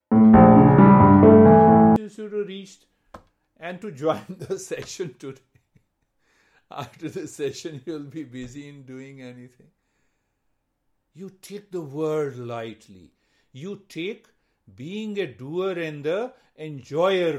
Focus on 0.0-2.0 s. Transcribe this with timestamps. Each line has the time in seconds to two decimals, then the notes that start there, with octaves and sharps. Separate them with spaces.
0.12 A2
0.33 A#1
0.56 C#3
0.78 G3
1.00 G2
1.23 A3
1.45 E3
1.68 A2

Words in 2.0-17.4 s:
you to reach and to join the session today. After the session, you'll be busy in doing anything. You take the word lightly. You take being a doer and the enjoyer